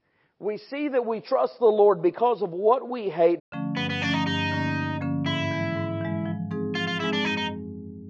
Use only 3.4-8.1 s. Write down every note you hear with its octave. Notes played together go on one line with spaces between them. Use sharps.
D3 F3 A3 C#4
G2 B3
B3
D3 F3 A3 C#4 D4
D#4
G2 D#4
D3 F3 A#3 C#4
G2
D3 F3 A#3 C#4
G#2 E4
E3 G#3
G#2
E3 G#3
F3
G#3 C4 D#4 G#4
F3 F4
F4
G#3 C4 D#4 E4 G#4
D4
F#2 D#4
D#4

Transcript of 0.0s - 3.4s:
We see that we trust the Lord because of what we hate.